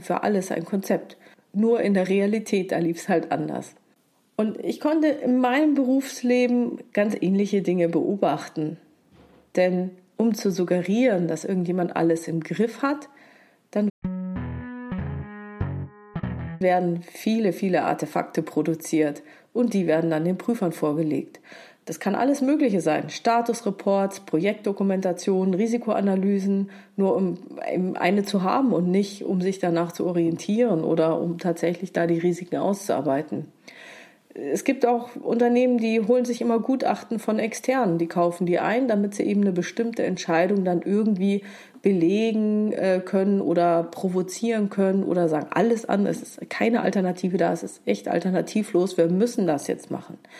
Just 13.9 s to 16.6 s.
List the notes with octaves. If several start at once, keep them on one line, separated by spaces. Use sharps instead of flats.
F#3
E2 B2 B3
F#3
E2 C#3 G#3
F#2 C#3
E3
E2 B2 F#3
E3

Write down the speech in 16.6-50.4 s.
werden viele, viele Artefakte produziert und die werden dann den Prüfern vorgelegt. Das kann alles Mögliche sein. Statusreports, Projektdokumentationen, Risikoanalysen, nur um eine zu haben und nicht, um sich danach zu orientieren oder um tatsächlich da die Risiken auszuarbeiten es gibt auch Unternehmen, die holen sich immer Gutachten von externen, die kaufen die ein, damit sie eben eine bestimmte Entscheidung dann irgendwie belegen äh, können oder provozieren können oder sagen alles an, es ist keine Alternative da, es ist echt alternativlos, wir müssen das jetzt machen.